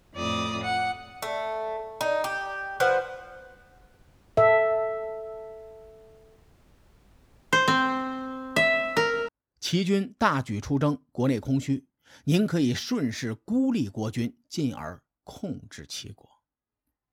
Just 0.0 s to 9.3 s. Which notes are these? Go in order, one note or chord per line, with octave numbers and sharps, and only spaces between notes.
F2 A2 D5 D#6
F#5
A3
D#4
G4
F3 B4 C5 F#5
A4 E5
C5
C4
E5
A#4